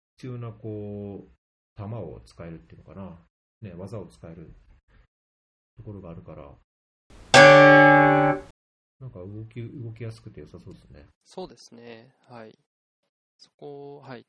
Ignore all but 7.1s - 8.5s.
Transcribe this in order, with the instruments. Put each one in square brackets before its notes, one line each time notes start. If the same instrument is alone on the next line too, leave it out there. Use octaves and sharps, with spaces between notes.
[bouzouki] D3 C#4 G4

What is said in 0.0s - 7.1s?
必要な、こう、弾を使えるっていうのかな、ね、技を使えるところがあるから、